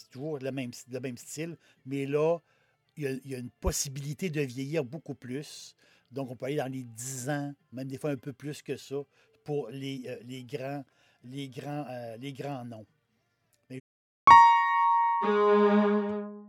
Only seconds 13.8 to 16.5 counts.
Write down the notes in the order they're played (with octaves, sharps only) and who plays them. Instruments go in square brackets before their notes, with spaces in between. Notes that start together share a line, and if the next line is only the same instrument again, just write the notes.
[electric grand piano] A#5 C#6
[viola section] G#3